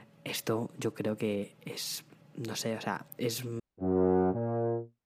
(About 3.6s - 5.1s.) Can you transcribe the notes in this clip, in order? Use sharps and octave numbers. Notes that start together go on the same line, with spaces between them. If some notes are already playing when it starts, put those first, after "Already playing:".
F#2
A#2